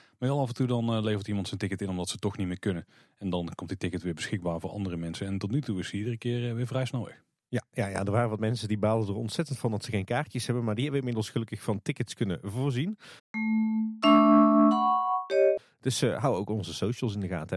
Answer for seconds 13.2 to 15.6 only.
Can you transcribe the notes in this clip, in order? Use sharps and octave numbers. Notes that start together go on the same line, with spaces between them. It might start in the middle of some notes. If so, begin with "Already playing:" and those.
A3
A3 D4 E5 C#6 E6
F#5 B5 C#6
G4 C#5 D#5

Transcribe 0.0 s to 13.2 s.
Maar heel af en toe dan eh, levert iemand zijn ticket in omdat ze toch niet meer kunnen. En dan komt die ticket weer beschikbaar voor andere mensen. En tot nu toe is hij iedere keer eh, weer vrij snel weg. Ja, ja, ja, er waren wat mensen die baalden er ontzettend van dat ze geen kaartjes hebben. Maar die hebben inmiddels gelukkig van tickets kunnen voorzien.